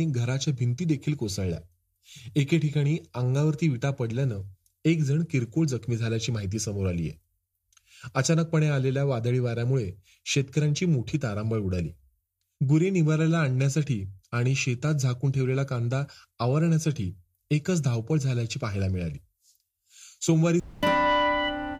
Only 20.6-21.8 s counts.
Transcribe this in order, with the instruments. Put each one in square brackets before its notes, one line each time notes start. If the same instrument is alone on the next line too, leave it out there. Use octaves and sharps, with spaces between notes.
[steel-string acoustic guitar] C4 D4 [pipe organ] B5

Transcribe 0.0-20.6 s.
घराच्या भिंती देखील कोसळल्या. एके ठिकाणी अंगावरती विटा पडल्यानं एक जण किरकोळ जखमी झाल्याची माहिती समोर आली आहे. अचानकपणे आलेल्या वादळी वाऱ्यामुळे शेतकऱ्यांची मोठी तारांबळ उडाली. गुरे निवारायला आणण्यासाठी आणि शेतात झाकून ठेवलेला कांदा आवरण्यासाठी एकच धावपळ झाल्याची पाहायला मिळाली. सोमवारी